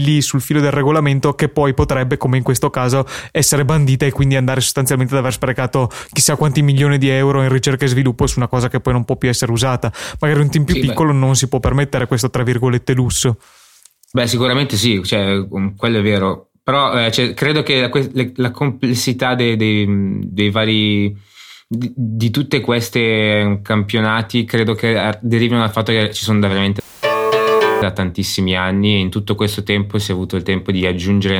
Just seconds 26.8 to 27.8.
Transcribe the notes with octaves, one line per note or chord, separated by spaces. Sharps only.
A2 A3 D5
A2 A3 E5
D5
A2 G3 A4